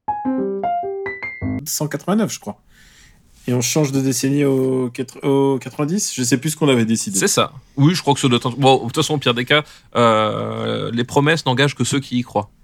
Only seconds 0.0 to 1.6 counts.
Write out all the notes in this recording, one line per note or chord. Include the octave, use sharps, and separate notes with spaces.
G#5
C4
G3
F5
G4
B6
C7
G#1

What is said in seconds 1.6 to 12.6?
189, je crois. Et on change de décennie au, 4 au 90 Je sais plus ce qu'on avait décidé. C'est ça. Oui, je crois que ça doit Bon, de toute façon, au pire des cas, euh, les promesses n'engagent que ceux qui y croient.